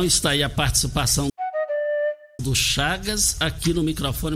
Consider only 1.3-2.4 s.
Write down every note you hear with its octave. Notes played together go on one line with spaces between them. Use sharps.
F#5
D#5
D5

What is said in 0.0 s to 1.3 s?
está aí a participação